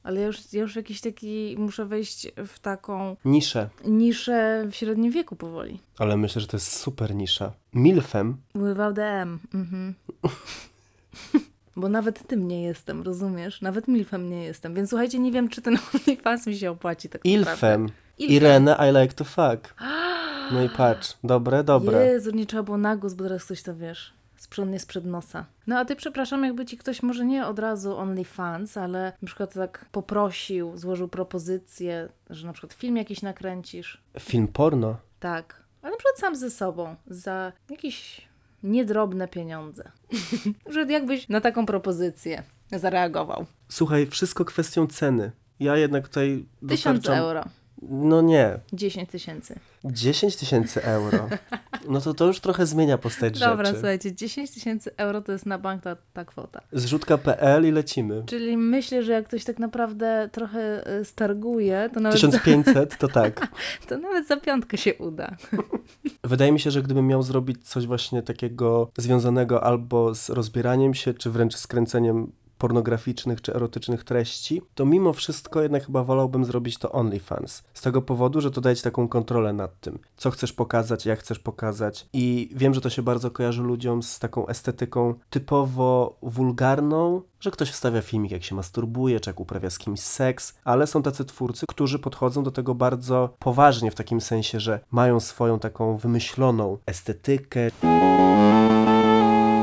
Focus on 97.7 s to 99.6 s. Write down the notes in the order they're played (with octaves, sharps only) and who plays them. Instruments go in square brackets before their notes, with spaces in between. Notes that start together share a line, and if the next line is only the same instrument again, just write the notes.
[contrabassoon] E2 [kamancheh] G#4
[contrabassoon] F#2
F#2
G#2
[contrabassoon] A2 [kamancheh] A4
[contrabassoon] A2
[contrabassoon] A2 [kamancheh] A4
[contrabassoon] A2
[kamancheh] G#4